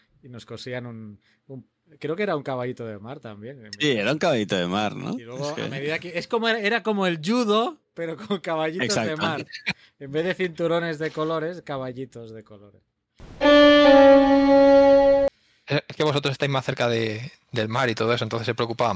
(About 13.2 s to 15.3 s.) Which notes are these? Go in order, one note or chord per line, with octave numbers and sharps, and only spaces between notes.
D4
C#4
C#4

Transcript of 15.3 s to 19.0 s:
Es que vosotros estáis más cerca de- del mar y todo eso, entonces se preocupaban